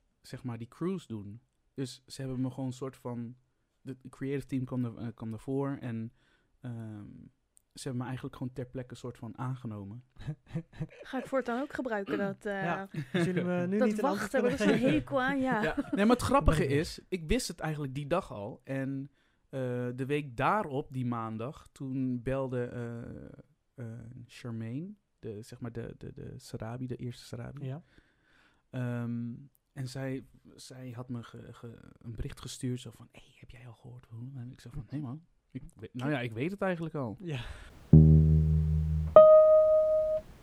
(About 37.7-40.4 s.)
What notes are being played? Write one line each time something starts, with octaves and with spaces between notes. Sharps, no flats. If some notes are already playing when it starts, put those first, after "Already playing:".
D#2
D#5